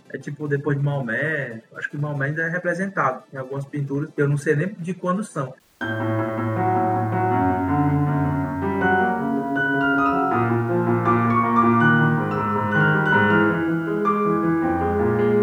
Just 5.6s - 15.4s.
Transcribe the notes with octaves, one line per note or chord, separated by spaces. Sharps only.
A2 G6
A2
A2
A2
F#3
A2
A2
F#3
F#2
F#2
D3
D3
F#2
F#2
F#2
G3
F#3 F#6
A#3
C#3
C#3
C#3 F#6
C#3
F6
C#3 D#6
E6
F#3
A#2 D#6
A#2
F3
A#2
A#2 D6
A#2
C#6
A#3
D6
A#2
D#3 F#6
D#3
G#2
E6
G#2
G#2
D#3 F#6
F6
G3
F#6
G#2
E3 F6
E3
E3
G#3
G#3 D6
E3
E3
F2
G#3
A#2
G#3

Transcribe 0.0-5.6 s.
É tipo depois de Maomé. Acho que Maomé ainda é representado em algumas pinturas. Eu não sei nem de quando são.